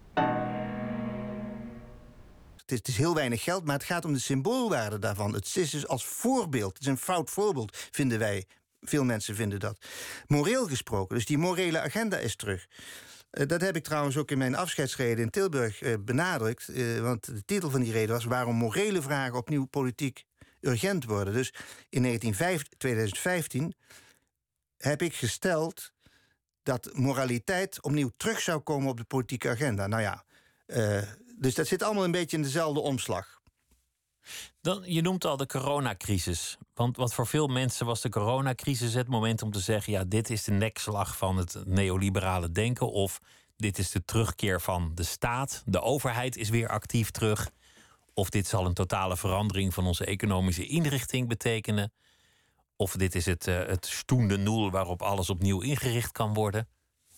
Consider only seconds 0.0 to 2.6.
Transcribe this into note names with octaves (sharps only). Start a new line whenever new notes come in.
A1 B2 G#3 A#3 D#4 F#5 A5